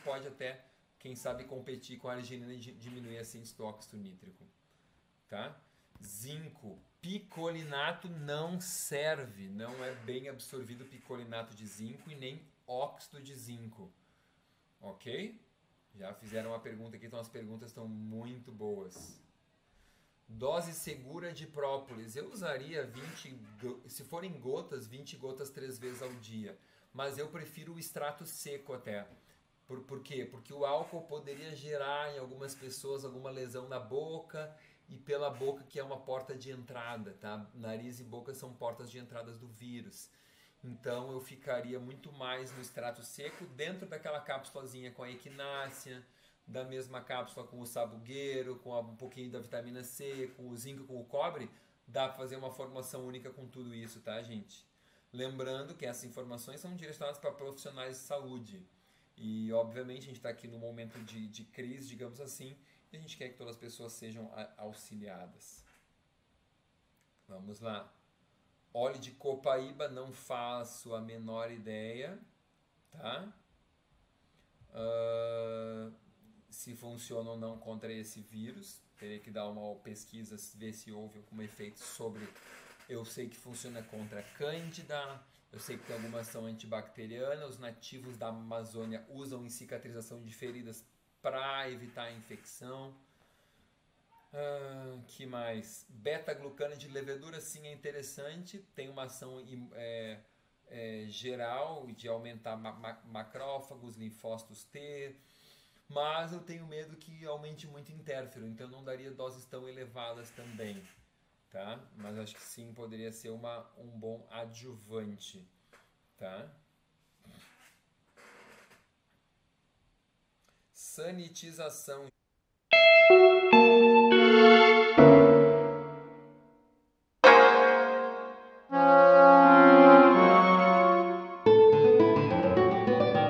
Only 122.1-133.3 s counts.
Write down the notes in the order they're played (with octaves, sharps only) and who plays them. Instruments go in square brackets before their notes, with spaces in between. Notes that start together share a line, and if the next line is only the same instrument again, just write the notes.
[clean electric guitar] E5 [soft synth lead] C7
[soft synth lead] F#4
[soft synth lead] A#3 [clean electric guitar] A5
[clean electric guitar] F#4 [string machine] A4 F5 C#6
[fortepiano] D3 A#3 C#4 B4 E5
[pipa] G#3 A#3 F#4 C5
[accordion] F3 C#4
[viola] C4 F4
[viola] F#3 C#6 [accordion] G#3 A#3
[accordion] F4
[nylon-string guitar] A4
D3
B3
E4
D3
F2
F#2
F#4
G4
B3
D5
D#3